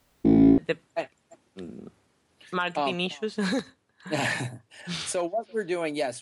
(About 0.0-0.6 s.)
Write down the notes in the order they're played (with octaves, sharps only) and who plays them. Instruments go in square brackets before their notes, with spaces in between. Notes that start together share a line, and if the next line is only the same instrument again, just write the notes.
[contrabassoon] A1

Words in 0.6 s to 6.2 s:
the marketing Um, issues. so what we're doing, yes,